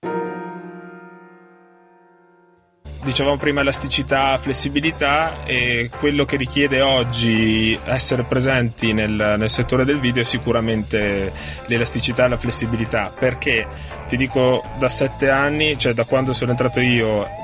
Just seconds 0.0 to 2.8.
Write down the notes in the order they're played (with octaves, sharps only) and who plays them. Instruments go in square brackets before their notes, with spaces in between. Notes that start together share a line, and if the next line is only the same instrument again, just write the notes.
[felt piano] F3 F#3 D#4 A#4